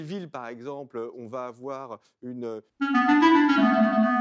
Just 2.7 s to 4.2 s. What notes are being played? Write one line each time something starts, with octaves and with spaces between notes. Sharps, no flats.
C#4
B3
D4
E4
D4
C#4
A3
B3
A3
B3
A3
B3